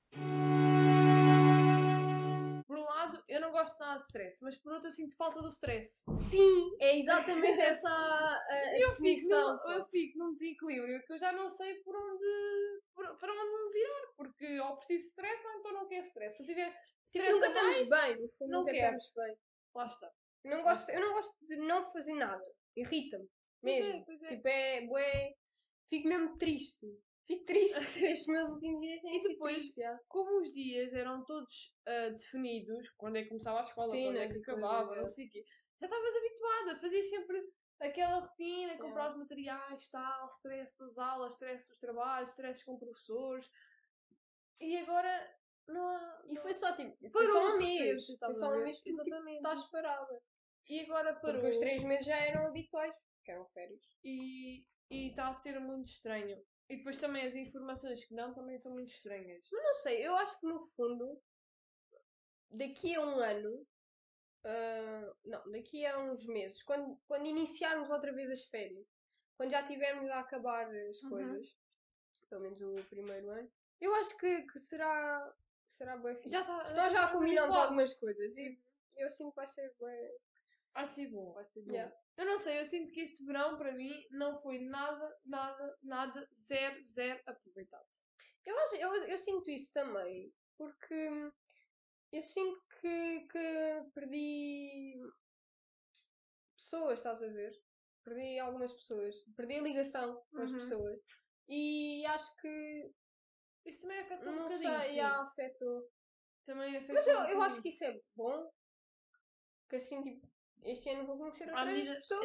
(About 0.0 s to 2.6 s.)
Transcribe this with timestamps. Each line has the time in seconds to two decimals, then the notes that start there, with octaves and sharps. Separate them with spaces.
0.18 D3 F#4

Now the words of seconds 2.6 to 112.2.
Por um lado, eu não gosto nada de stress, mas por outro, eu sinto falta do stress. Sim, é exatamente essa a, a Eu fico, definição. num, eu fico num desequilíbrio que eu já não sei por onde, por- para onde me virar, porque ou preciso de stress ou então não quero stress. Se eu tiver Tipo, stress nunca mais, estamos bem, no fundo, não nunca quero. estamos bem. lá está. Eu não, gosto, eu não gosto de não fazer nada. Irrita-me. Pois é, Mesmo. pois é. Tipo, é bué. Fico mesmo triste. Fico triste. Estes meus últimos dias têm E sido depois, tristes, já. Como os dias eram todos ah, definidos, quando é que começava a escola, quando é que coisas, acabava, não sei o quê, já estavas habituada, fazias sempre aquela rotina, comprar os materiais, tal, stress das aulas, stress dos trabalhos, stress com professores. E agora não há. E foi só tipo. Foi só um mês. Foi estás só a um ver? mês que tipo, Exatamente. estás parada. E agora parou. Porque os três meses já eram habituais. Que eram férias. E está a ser muito estranho. E depois também as informações que dão também são muito estranhas. Mas não sei, eu acho que no fundo, daqui a um ano, ah, não, daqui a uns meses, quando, quando iniciarmos outra vez as férias, quando já tivermos a acabar as Uhum. coisas, pelo menos o primeiro ano, eu acho que, que será, será bem fixe. Já está. Nós já combinamos algumas coisas e eu sinto que vai ser bem. Vai ser bom, vai ser bom. Yeah. Eu não sei, eu sinto que este verão para mim não foi nada, nada, nada, zero, zero aproveitado. Eu, acho, eu, eu sinto isso também, porque eu sinto que, que perdi pessoas, estás a ver? Perdi algumas pessoas, perdi a ligação com as Uhum. pessoas e acho que Isso também afeta um não bocadinho. sei, sim. já afetou. Também afeta Mas um eu, eu acho que isso é bom, que assim, tipo, este ano vou conhecer outras medida, pessoas.